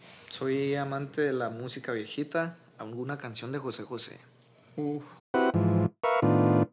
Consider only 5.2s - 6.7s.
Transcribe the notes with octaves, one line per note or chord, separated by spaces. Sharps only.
C4 E4 F#4 G4 B4 F#5
G#2 E3 F3
A#4 B4 E5 F5 C#6
A2 D#3 B3 D4 F4